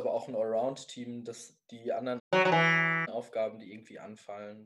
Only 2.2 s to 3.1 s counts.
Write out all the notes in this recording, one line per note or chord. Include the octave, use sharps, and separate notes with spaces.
F#3
F#3
E3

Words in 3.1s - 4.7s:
Aufgaben, die irgendwie anfallen,